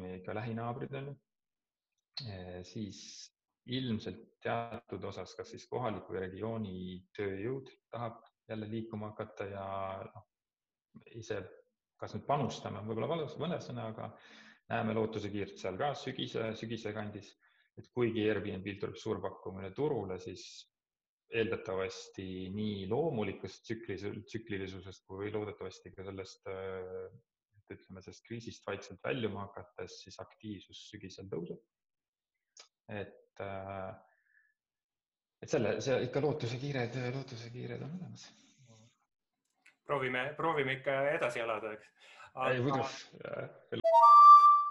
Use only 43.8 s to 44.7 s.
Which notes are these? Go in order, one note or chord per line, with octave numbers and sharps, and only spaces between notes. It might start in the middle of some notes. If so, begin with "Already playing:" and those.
E5
A#5
D6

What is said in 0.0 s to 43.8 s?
meie ikka lähinaabrid on ju, siis ilmselt teatud osas, kas siis kohaliku või regiooni tööjõud tahab jälle liikuma hakata ja noh, ise, kas nüüd panustame, võib-olla valus, vale sõna, aga näeme lootusekiirt seal ka sügise, sügise kandis. et kuigi Airbnb-l tuleb suur pakkumine turule, siis eeldatavasti nii loomulikust tsüklilisusest kui loodetavasti ka sellest äh, et ütleme sellest kriisist vaikselt väljuma hakates, siis aktiivsus sügisel tõuseb. et, äh, et selle, see ikka lootusekiired, lootusekiired on olemas. proovime, proovime ikka edasi elada, eks. Aga.... ei muidugi,